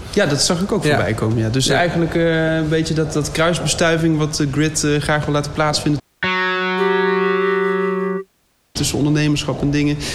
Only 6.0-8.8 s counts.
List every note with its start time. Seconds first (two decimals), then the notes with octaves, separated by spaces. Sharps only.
6.24 F#3
6.78 G4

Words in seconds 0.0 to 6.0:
Ja, dat zag ik ook Ja. voorbij komen. Ja. Dus Ja. eigenlijk eh, een beetje dat, dat kruisbestuiving wat de Grid eh, graag wil laten plaatsvinden